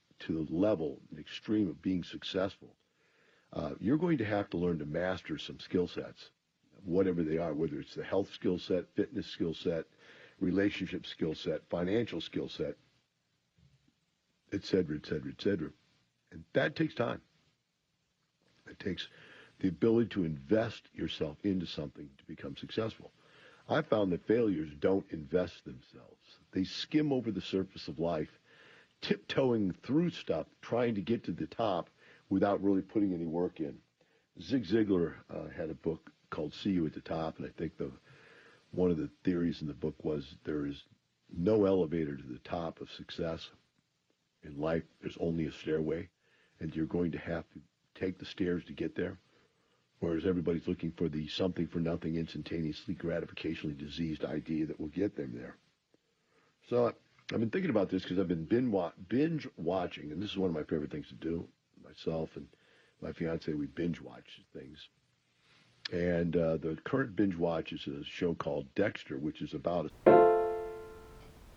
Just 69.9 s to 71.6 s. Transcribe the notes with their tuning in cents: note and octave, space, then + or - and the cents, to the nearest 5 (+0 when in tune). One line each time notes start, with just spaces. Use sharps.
A3 +0 F4 -10 C5 +0